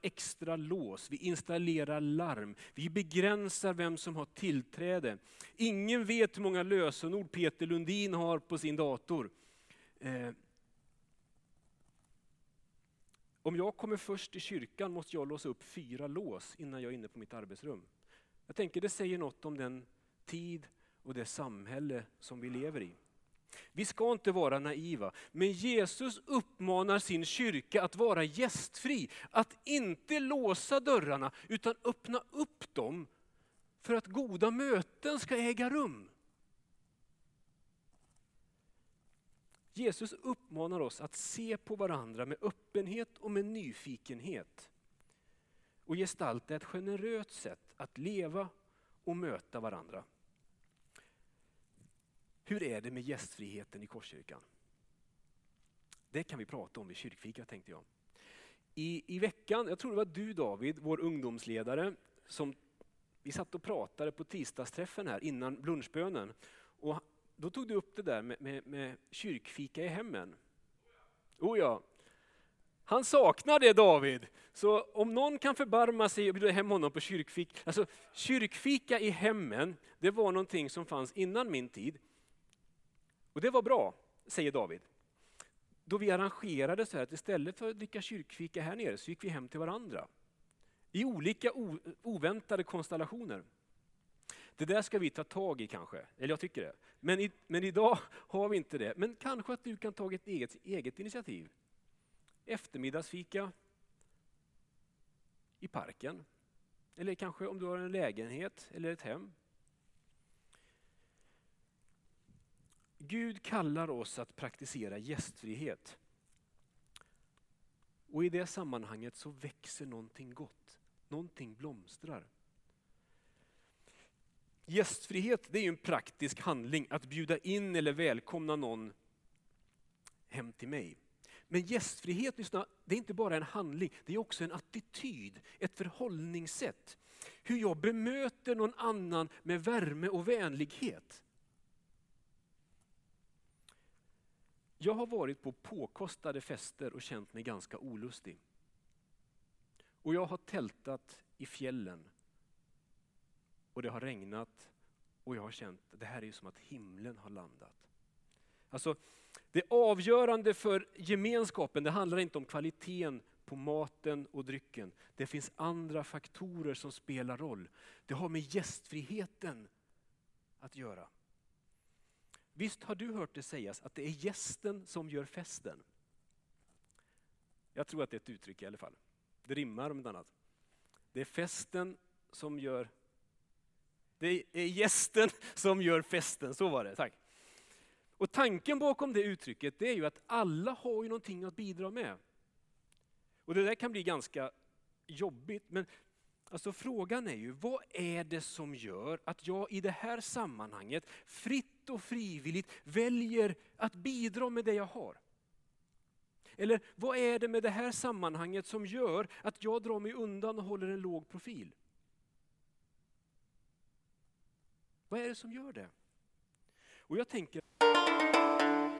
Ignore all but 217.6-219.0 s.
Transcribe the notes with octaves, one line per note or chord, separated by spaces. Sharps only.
D3 A#4
F4
D3 E4
D#4
D3 E4
D3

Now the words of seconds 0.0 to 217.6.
extra lås, vi installerar larm, vi begränsar vem som har tillträde. Ingen vet hur många lösenord Peter Lundin har på sin dator. Eh, om jag kommer först till kyrkan måste jag låsa upp fyra lås innan jag är inne på mitt arbetsrum. Jag tänker det säger något om den tid och det samhälle som vi lever i. Vi ska inte vara naiva, men Jesus uppmanar sin kyrka att vara gästfri, att inte låsa dörrarna utan öppna upp dem för att goda möten ska äga rum. Jesus uppmanar oss att se på varandra med öppenhet och med nyfikenhet och gestalta ett generöst sätt att leva och möta varandra. Hur är det med gästfriheten i Korskyrkan? Det kan vi prata om vid kyrkfika tänkte jag. I, I veckan, jag tror det var du David, vår ungdomsledare, som vi satt och pratade på tisdagsträffen här innan lunchbönen. Och då tog du upp det där med, med, med kyrkfika i hemmen. Oh ja. Han saknar det David. Så om någon kan förbarma sig och bjuda hem honom på kyrkfika. Alltså kyrkfika i hemmen, det var någonting som fanns innan min tid. Och det var bra, säger David. Då vi arrangerade så här att istället för att dricka kyrkfika här nere så gick vi hem till varandra. I olika oväntade konstellationer. Det där ska vi ta tag i kanske, eller jag tycker det. Men, i, men idag har vi inte det. Men kanske att du kan ta ett eget, eget initiativ. Eftermiddagsfika i parken. Eller kanske om du har en lägenhet eller ett hem. Gud kallar oss att praktisera gästfrihet. Och i det sammanhanget så växer någonting gott. Någonting blomstrar. Gästfrihet det är en praktisk handling, att bjuda in eller välkomna någon hem till mig. Men gästfrihet, lyssna, det är inte bara en handling, det är också en attityd, ett förhållningssätt. Hur jag bemöter någon annan med värme och vänlighet. Jag har varit på påkostade fester och känt mig ganska olustig. Och jag har tältat i fjällen. Och det har regnat och jag har känt att det här är som att himlen har landat. Alltså, det avgörande för gemenskapen det handlar inte om kvaliteten på maten och drycken. Det finns andra faktorer som spelar roll. Det har med gästfriheten att göra. Visst har du hört det sägas att det är gästen som gör festen? Jag tror att det är ett uttryck i alla fall. Det rimmar om annat. Det är festen som gör... Det är gästen som gör festen, så var det, tack. Och tanken bakom det uttrycket det är ju att alla har ju någonting att bidra med. Och det där kan bli ganska jobbigt, men alltså frågan är ju vad är det som gör att jag i det här sammanhanget fritt och frivilligt väljer att bidra med det jag har? Eller vad är det med det här sammanhanget som gör att jag drar mig undan och håller en låg profil? Vad är det som gör det? Och jag tänker